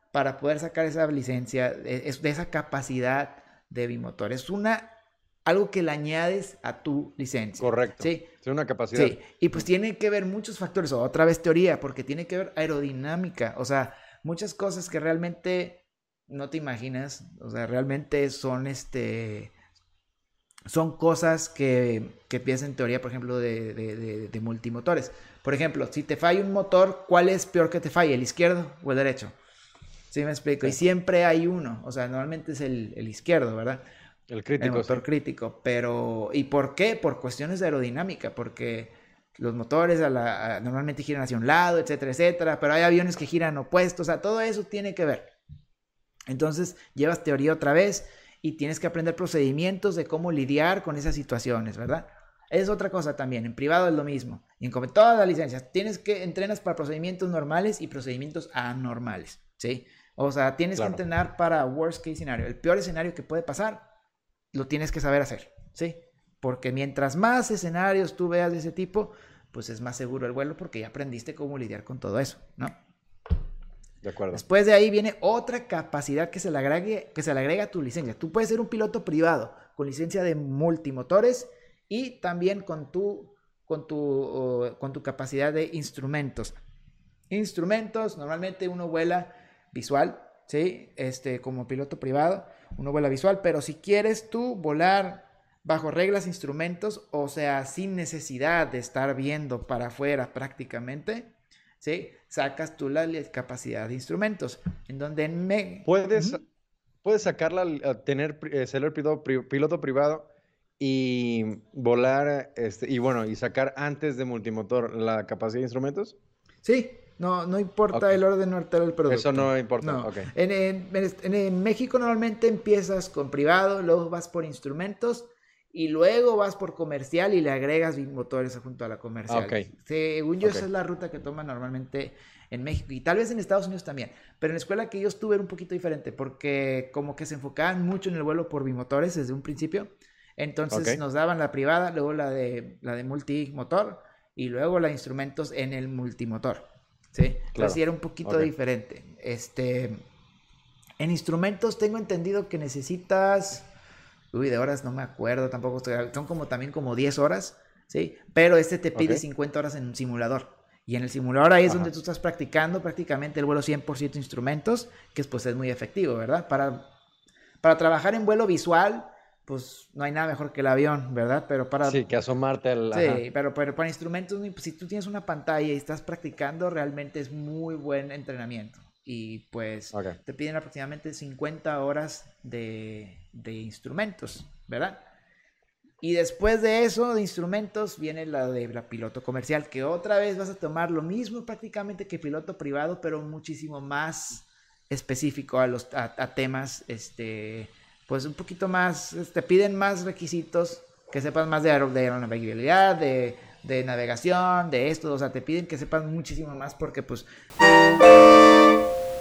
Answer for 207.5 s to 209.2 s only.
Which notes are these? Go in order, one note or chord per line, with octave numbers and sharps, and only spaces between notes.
E3 G3 A#5
A3 D#4 C5 D5 F5 E7